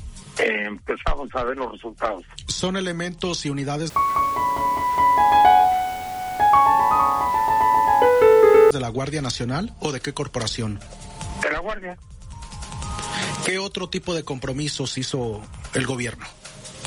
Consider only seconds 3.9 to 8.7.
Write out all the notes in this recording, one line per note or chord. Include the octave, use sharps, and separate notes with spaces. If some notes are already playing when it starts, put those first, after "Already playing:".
C#6
C#6
B5
B5
B5
B5
G#5
G#5
F#5
G#5
C#6
A5
B5
D#6
C#6
B5
A5
A5
B5
A5
G#5
B4
A4
G#4
A4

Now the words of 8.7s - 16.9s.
de la Guardia Nacional o de qué corporación? De la Guardia. ¿Qué otro tipo de compromisos hizo el gobierno?